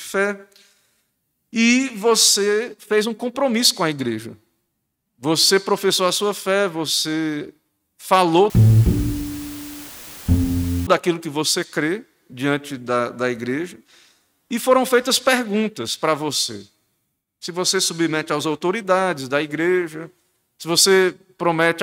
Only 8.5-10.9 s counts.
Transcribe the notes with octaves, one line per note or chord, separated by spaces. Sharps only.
A2
D4
F2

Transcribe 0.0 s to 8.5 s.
fé, e você fez um compromisso com a igreja. Você professou a sua fé, você falou